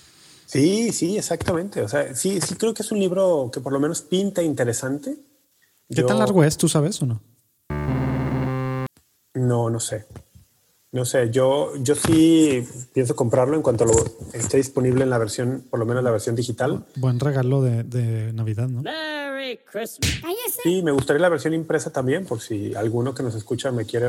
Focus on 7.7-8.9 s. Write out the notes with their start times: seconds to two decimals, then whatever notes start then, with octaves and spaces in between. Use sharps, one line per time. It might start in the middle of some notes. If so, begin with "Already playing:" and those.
Already playing: D2
7.88 C3
8.31 C3